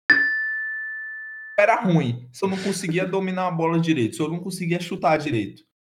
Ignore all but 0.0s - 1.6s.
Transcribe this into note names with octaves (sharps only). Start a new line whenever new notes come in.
A6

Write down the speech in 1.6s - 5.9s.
era ruim, se eu não conseguia dominar a bola direito, se eu não conseguia chutar direito,